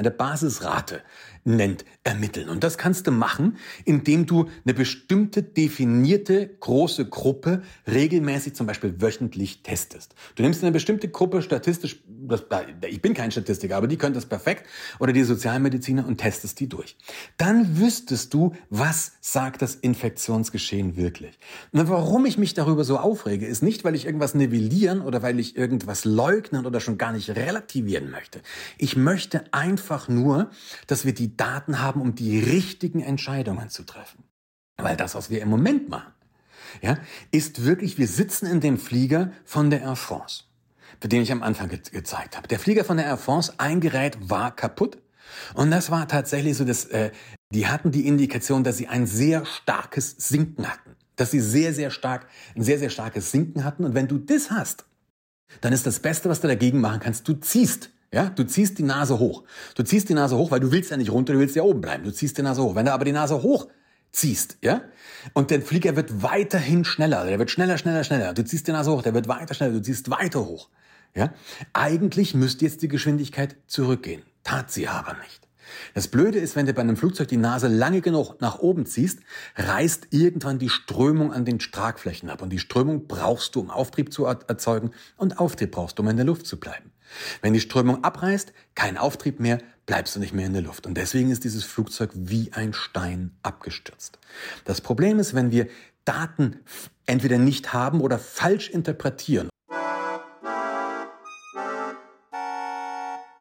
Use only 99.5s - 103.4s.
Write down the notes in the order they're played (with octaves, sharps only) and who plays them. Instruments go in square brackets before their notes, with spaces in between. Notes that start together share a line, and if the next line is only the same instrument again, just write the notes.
[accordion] E3 F#3 D4 E4 B4
A3 A#3 C#4 E4 G4
D#6
G#3 C4 C#4 G4 A4
[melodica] C#4 A#4 F#5 A5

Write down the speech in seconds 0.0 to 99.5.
eine Basisrate nennt, ermitteln. Und das kannst du machen, indem du eine bestimmte definierte große Gruppe regelmäßig, zum Beispiel wöchentlich testest. Du nimmst eine bestimmte Gruppe statistisch, das, ich bin kein Statistiker, aber die können das perfekt, oder die Sozialmediziner und testest die durch. Dann wüsstest du, was sagt das Infektionsgeschehen wirklich. Und warum ich mich darüber so aufrege, ist nicht, weil ich irgendwas nivellieren oder weil ich irgendwas leugnen oder schon gar nicht relativieren möchte. Ich möchte einfach nur, dass wir die Daten haben, um die richtigen Entscheidungen zu treffen. Weil das, was wir im Moment machen, ja, ist wirklich, wir sitzen in dem Flieger von der Air France, für den ich am Anfang ge gezeigt habe. Der Flieger von der Air France, ein Gerät war kaputt. Und das war tatsächlich so, dass äh, die hatten die Indikation, dass sie ein sehr starkes Sinken hatten. Dass sie sehr, sehr stark, ein sehr, sehr starkes Sinken hatten. Und wenn du das hast, dann ist das Beste, was du dagegen machen kannst, du ziehst. Ja, du ziehst die Nase hoch. Du ziehst die Nase hoch, weil du willst ja nicht runter, du willst ja oben bleiben. Du ziehst die Nase hoch. Wenn du aber die Nase hoch ziehst, ja, und der Flieger wird weiterhin schneller, der wird schneller, schneller, schneller. Du ziehst die Nase hoch, der wird weiter schneller, du ziehst weiter hoch. Ja, eigentlich müsste jetzt die Geschwindigkeit zurückgehen. Tat sie aber nicht. Das Blöde ist, wenn du bei einem Flugzeug die Nase lange genug nach oben ziehst, reißt irgendwann die Strömung an den Tragflächen ab. Und die Strömung brauchst du, um Auftrieb zu erzeugen. Und Auftrieb brauchst du, um in der Luft zu bleiben. Wenn die Strömung abreißt, kein Auftrieb mehr, bleibst du nicht mehr in der Luft. Und deswegen ist dieses Flugzeug wie ein Stein abgestürzt. Das Problem ist, wenn wir Daten entweder nicht haben oder falsch interpretieren,